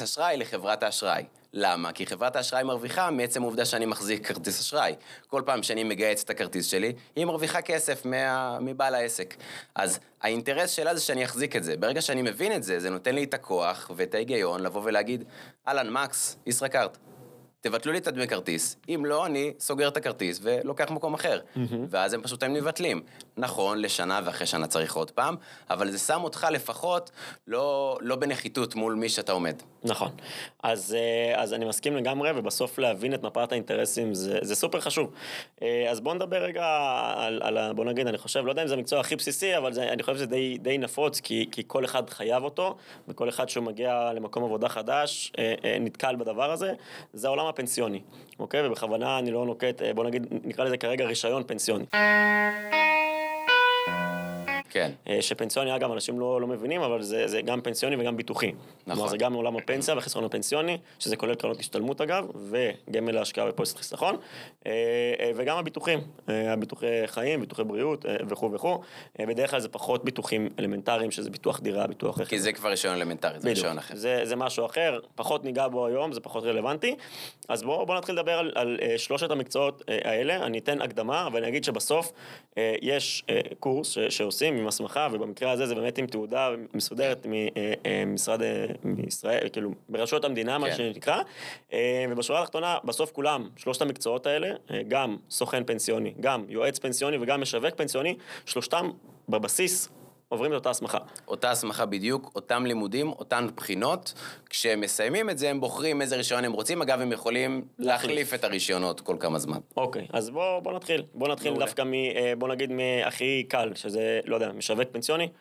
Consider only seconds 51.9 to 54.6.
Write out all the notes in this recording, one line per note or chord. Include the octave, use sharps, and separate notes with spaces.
G#3
D#4
B4
F2
C#4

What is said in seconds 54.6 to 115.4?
כן. שפנסיוני, אגב, אנשים לא, לא מבינים, אבל זה, זה גם פנסיוני וגם ביטוחי. נכון. כלומר, זה גם מעולם הפנסיה והחיסכון הפנסיוני, שזה כולל קרנות השתלמות אגב, וגמל להשקעה בפוליסת חיסכון, אה, אה, וגם הביטוחים, אה, הביטוחי חיים, ביטוחי בריאות וכו' וכו', בדרך כלל זה פחות ביטוחים אלמנטריים, שזה ביטוח דירה, ביטוח רכב. כי זה כבר רישיון אלמנטרי, זה רישיון אחר. זה, זה משהו אחר, פחות ניגע בו היום, זה פחות רלוונטי. אז בואו בוא נתחיל לדבר על, על שלושת המקצועות האלה, אני אתן הקדמה, ואני אגיד שבסוף יש קורס ש, שעושים עם הסמכה, ובמקרה הזה זה באמת עם תעודה מסודרת ממשרד, מישראל, כאילו, ברשויות המדינה, כן. מה שנקרא, ובשורה התחתונה, בסוף כולם, שלושת המקצועות האלה, אה, גם סוכן פנסיוני, גם יועץ פנסיוני וגם משווק פנסיוני, שלושתם בבסיס עוברים את אותה הסמכה. אותה הסמכה בדיוק, אותם לימודים, אותן בחינות. כשהם מסיימים את זה, הם בוחרים איזה רישיון הם רוצים. אגב, הם יכולים להחליף את הרישיונות כל כמה זמן. אוקיי, אז בוא, בוא נתחיל. בוא נתחיל מעולה. דווקא מ... אה, בוא נגיד מהכי קל, שזה, לא יודע, משווק פנסיוני?